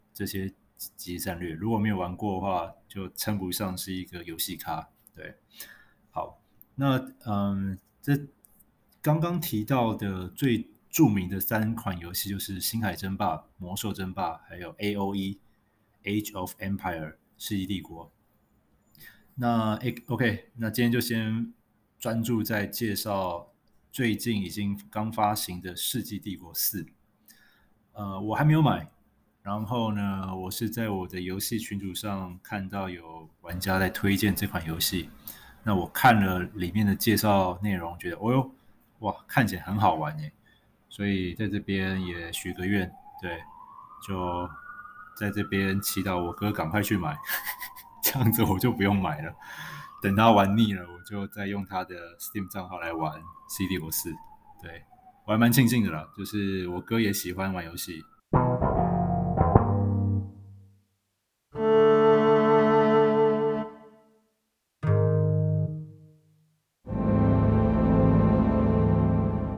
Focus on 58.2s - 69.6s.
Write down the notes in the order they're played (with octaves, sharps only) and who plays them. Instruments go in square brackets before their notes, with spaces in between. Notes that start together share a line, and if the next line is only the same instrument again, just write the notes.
[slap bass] B2 D#3 E3 F#3
F#1 C2 A#2
F#1 A#2 F3
E2 D#3
G2 A#3
[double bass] D3 A3
[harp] G#2 D#3
[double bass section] G#1 D2 E3 G3 A3 C4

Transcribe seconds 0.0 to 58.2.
这些级战略。如果没有玩过的话，就称不上是一个游戏咖。对，好，那嗯，这 刚刚提到的最著名的三款游戏就是《星海争霸》、《魔兽争霸》还有 A O E Age of Empire 世纪帝国。那 OK，那今天就先 专注在介绍。最近已经刚发行的《世纪帝国四》，呃，我还没有买。然后呢，我是在我的游戏群组上看到有玩家在推荐这款游戏。那我看了里面的介绍内容，觉得哦哟，哇，看起来很好玩耶！所以在这边也许个愿，对，就在这边祈祷我哥赶快去买，这样子我就不用买了。等他玩腻了，我就再用他的 Steam 账号来玩《世纪帝国四》。对，我还蛮庆幸的啦，就是我哥也喜欢玩游戏，